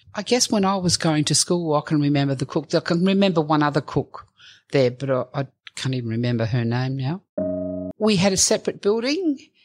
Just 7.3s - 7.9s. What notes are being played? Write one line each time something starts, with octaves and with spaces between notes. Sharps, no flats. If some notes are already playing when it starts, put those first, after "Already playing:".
F#2 D#5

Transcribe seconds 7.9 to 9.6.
We had a separate building